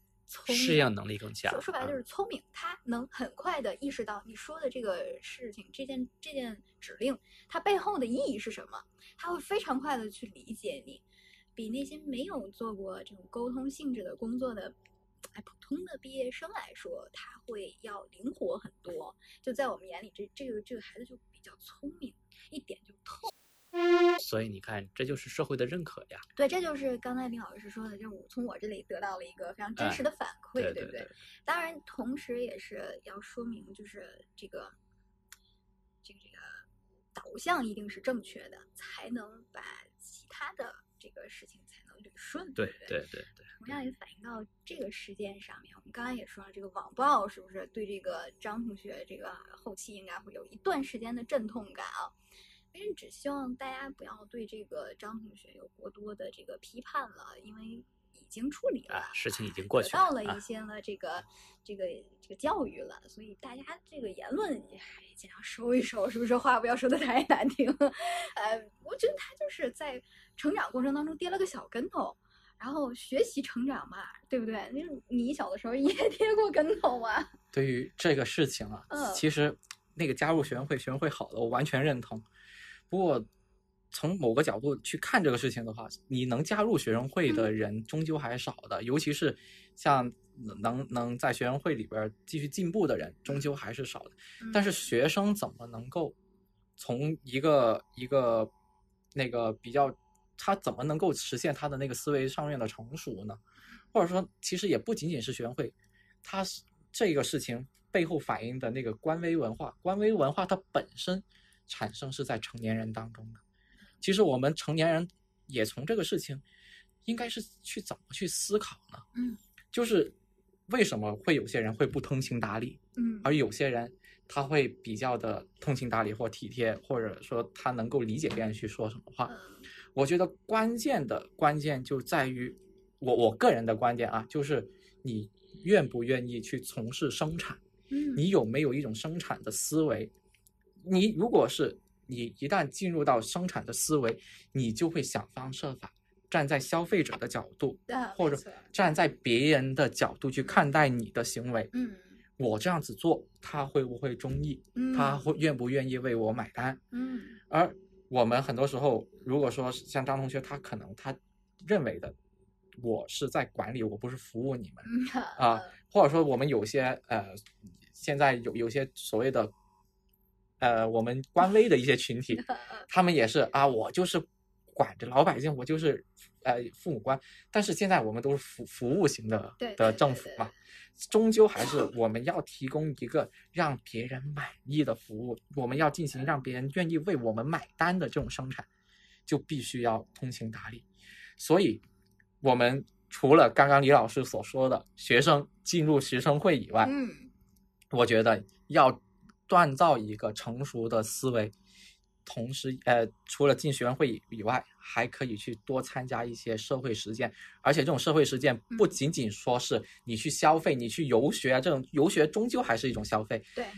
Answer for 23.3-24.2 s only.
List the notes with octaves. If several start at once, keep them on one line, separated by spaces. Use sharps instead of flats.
F4